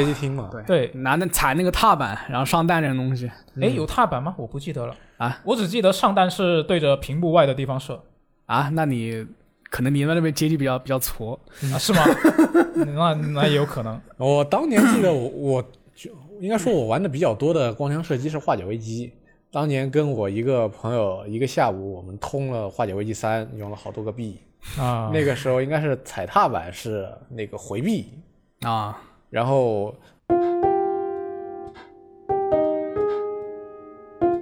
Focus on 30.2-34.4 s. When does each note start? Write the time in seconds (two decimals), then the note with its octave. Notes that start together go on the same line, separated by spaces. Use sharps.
30.30 F4
30.63 G4
32.29 G4
32.52 D#4
32.96 G#4
34.21 F4